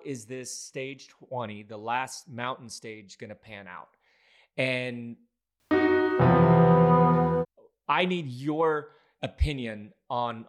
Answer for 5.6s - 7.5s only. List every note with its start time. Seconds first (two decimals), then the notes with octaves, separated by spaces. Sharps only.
5.71 D#4 F#4
6.20 E2 C3 F3 B3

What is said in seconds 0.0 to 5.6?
is this stage 20, the last mountain stage, going to pan out? And